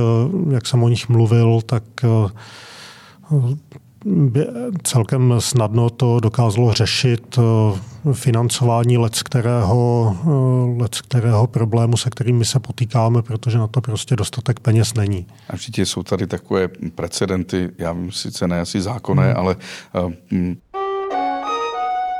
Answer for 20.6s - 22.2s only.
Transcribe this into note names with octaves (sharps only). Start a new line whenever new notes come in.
G4
C#4 F#5
A#4 D#6
F#5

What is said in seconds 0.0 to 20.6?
eh, jak jsem o nich mluvil, tak by celkem snadno to dokázalo řešit financování let kterého, eh, let kterého problému, se kterými se potýkáme, protože na to prostě dostatek peněz není. A určitě jsou tady takové precedenty, já vím, sice ne asi zákonné, hmm. ale eh,